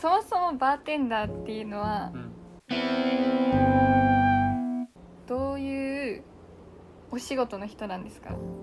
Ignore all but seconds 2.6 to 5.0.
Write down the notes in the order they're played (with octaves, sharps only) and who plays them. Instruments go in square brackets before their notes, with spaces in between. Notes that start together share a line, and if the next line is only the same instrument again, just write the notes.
[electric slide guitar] B3 E4 [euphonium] C4
[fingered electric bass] G1 [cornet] G5